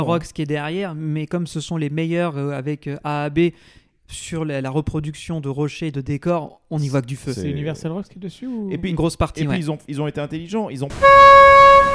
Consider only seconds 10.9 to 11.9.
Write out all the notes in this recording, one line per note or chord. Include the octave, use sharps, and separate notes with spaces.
C#5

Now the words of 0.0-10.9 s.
Rocks qui est derrière, mais comme ce sont les meilleurs euh, avec euh, AAB sur la, la reproduction de rochers et de décors, on n'y voit que du feu. C'est- Universal Rocks qui est dessus ou... Et puis, Une grosse partie, Et puis ils ont, ils ont été intelligents, ils ont